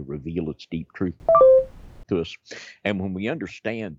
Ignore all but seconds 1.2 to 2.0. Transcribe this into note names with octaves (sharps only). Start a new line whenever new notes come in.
E5
D6
C5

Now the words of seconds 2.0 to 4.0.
to us. And when we understand